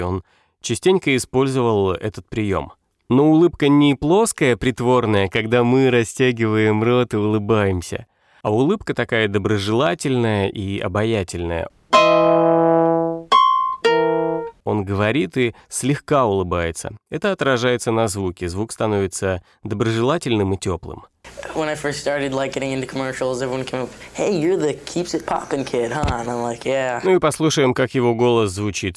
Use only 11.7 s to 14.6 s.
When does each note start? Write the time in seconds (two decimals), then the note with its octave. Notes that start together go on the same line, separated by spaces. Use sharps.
11.93 E3 D#5 E5 C6
13.32 C6 C#6
13.85 E3 A#4